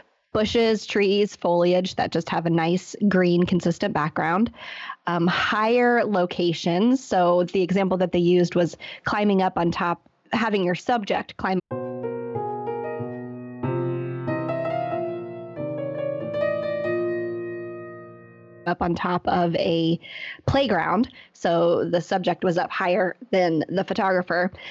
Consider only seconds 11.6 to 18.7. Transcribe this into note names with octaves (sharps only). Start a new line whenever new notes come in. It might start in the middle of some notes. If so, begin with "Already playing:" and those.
B2 C5
A#4
B2 G#4
A#4
D#5
B2
C3 F3
C3 E3 D#5
E5
E5
F5
A#2 F3 E5
C3 D#3 D5
C#5
D5
C#5
A2 E3 D5
D5
D#5
D5
A#2 F3 D#5